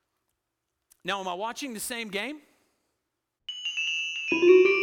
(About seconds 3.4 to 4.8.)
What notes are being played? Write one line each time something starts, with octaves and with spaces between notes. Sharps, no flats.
F#7
F7
E7
F#7
F#7
F7
D#7
E4 E7
F4
F#4 D7
G4 D7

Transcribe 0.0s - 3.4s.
Now, am I watching the same game?